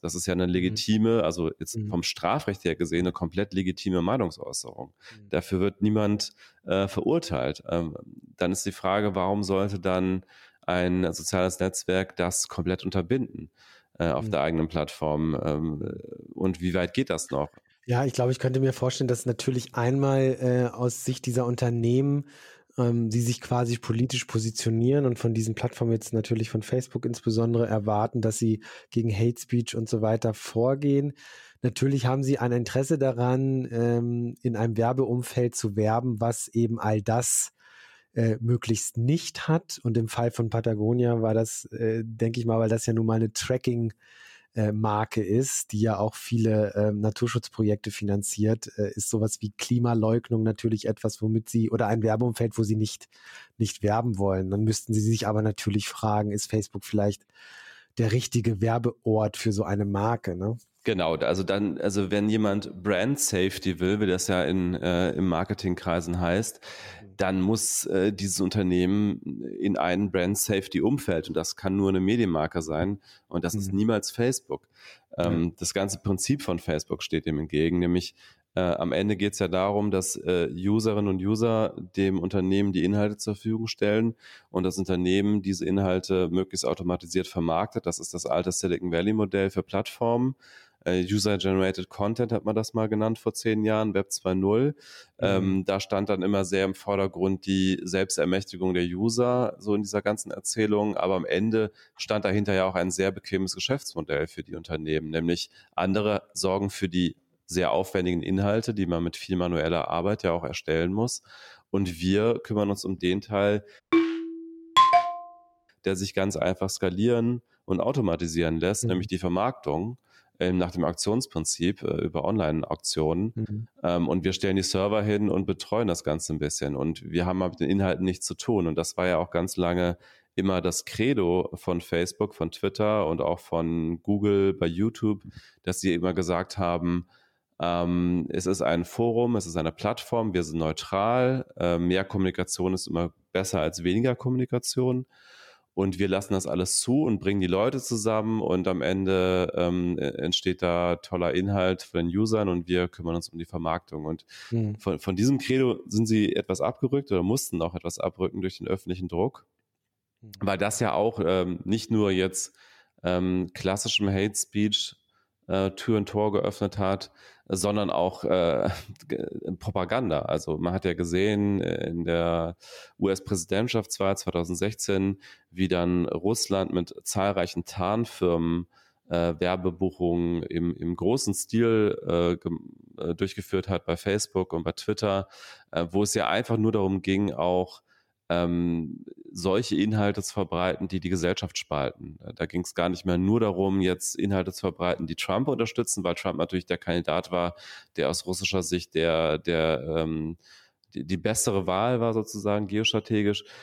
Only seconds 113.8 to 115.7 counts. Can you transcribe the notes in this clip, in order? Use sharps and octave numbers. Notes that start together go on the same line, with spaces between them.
E4
C6
F5